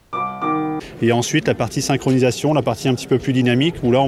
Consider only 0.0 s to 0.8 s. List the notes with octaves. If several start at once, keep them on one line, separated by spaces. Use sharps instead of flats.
C2 D6
D#3 D6